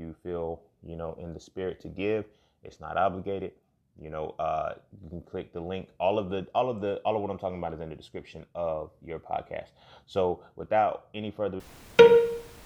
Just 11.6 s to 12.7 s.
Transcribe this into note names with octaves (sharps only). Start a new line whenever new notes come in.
A#4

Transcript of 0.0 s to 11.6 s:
you feel, you know, in the spirit to give, it's not obligated. You know, uh, you can click the link. All of the, all of the, all of what I'm talking about is in the description of your podcast. So without any further